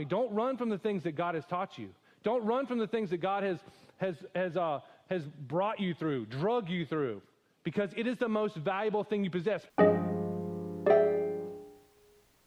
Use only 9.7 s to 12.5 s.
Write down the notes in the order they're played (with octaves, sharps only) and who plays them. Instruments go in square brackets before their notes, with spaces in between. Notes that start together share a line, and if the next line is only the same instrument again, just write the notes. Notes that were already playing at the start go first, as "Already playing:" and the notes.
[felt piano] G2 F3 G#3 [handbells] C#4 G#4 D#5 [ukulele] G5
[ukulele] G#4 G5 [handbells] D5 E5